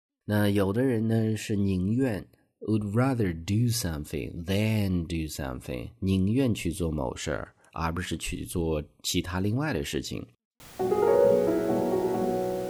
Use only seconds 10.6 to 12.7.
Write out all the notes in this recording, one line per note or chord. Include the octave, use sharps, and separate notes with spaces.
B1 B2 F#4
G#4
A#4
C#5
B4
B1 B2 G#4
E4
B1 B2 F#4
F#4
B1 B2 F#4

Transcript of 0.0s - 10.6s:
那有的人呢是宁愿 would rather do something than do something，宁愿去做某事儿，而不是去做其他另外的事情。